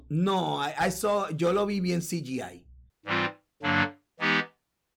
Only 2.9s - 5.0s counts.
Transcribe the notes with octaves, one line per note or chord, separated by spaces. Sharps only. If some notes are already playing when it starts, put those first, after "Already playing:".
G#2 E3 G3 C4 F4
G2 D3 F#3 A#3 D4
E3 G#3 B3 D#4 G4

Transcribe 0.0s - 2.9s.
No, I, I saw- yo lo vi bien CGI.